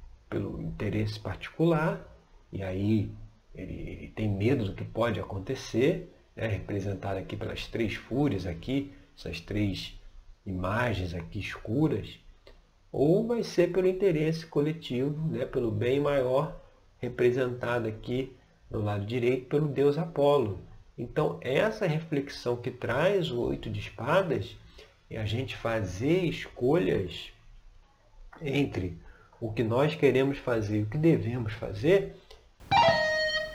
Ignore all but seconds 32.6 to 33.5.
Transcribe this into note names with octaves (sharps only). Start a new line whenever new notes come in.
G5
A#5
E5
D#5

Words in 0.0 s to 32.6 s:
pelo interesse particular, e aí ele, ele tem medo do que pode acontecer, né, representado aqui pelas três fúrias aqui, essas três imagens aqui escuras, ou vai ser pelo interesse coletivo, né, pelo bem maior, representado aqui do lado direito pelo deus Apolo. Então, essa reflexão que traz o oito de espadas é a gente fazer escolhas entre o que nós queremos fazer e o que devemos fazer,